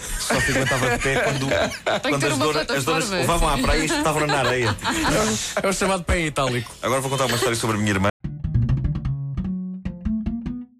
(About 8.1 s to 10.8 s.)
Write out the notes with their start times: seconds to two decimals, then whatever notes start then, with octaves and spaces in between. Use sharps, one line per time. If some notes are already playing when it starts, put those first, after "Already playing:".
8.24 D3
8.44 D#3
8.54 A#2
8.62 B2
8.69 C3
8.77 C#3
8.84 D3
8.95 D3
9.05 C#3
9.37 F3
9.44 F#3
9.85 F3
10.05 A3
10.26 A#3
10.46 B3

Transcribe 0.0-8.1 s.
só se aguentava de pé quando, quando as, uma dora- as douras plataforma. levavam à praia e estavam na areia. É o chamado pé em itálico. Agora vou contar uma história sobre a minha irmã.